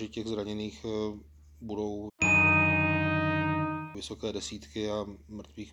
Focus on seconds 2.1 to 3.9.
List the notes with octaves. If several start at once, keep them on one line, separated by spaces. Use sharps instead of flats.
F#2 D3 D#3 D#4 G#5 D#7